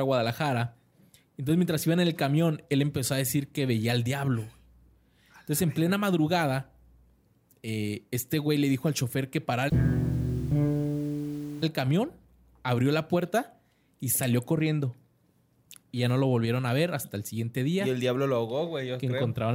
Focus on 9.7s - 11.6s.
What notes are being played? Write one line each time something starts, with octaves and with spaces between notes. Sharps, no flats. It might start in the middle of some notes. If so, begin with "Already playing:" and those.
D2 B2 E3
D3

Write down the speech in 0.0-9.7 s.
a Guadalajara. Entonces, mientras iban en el camión, él empezó a decir que veía al diablo. Entonces, en plena madrugada, eh, este güey le dijo al chofer que parara